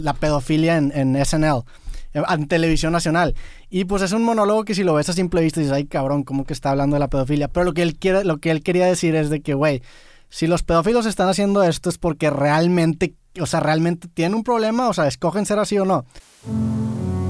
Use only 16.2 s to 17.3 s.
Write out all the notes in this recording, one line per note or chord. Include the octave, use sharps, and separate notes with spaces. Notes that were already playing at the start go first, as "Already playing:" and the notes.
F2 A2 C3 A3
F#2 F#3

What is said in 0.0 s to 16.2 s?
la pedofilia en, en SNL, en televisión nacional. Y pues es un monólogo que si lo ves a simple vista dices, ay cabrón, ¿cómo que está hablando de la pedofilia? Pero lo que él, quiere, lo que él quería decir es de que, güey, si los pedófilos están haciendo esto es porque realmente o sea, realmente tienen un problema, o sea, escogen ser así o no.